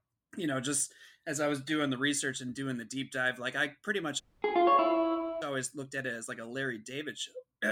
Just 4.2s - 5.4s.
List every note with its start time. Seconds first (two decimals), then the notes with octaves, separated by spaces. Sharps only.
4.44 G#4
4.56 F4
4.67 C#5
4.79 E4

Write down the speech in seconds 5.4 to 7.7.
always looked at it as like a Larry David show.